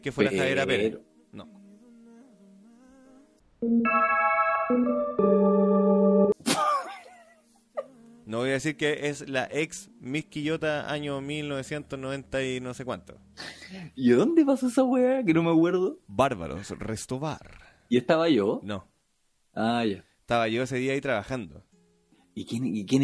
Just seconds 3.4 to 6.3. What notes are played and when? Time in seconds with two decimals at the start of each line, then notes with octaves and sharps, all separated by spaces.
3.62 A#3
3.85 E5 G#5 C#6 E6
4.70 B3
4.86 D5
5.19 G3 G#4 A4 D5